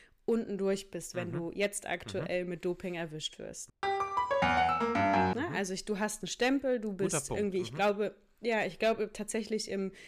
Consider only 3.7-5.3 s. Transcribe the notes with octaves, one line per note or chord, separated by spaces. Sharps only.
G4
D6
B5
C#5
E2
F#5
E6
A#3
G2
F#2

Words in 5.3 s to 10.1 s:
Ne? Mhm. Also ich, du hast einen Stempel, du bist irgendwie, ich mhm. glaube, ja, ich glaube tatsächlich im,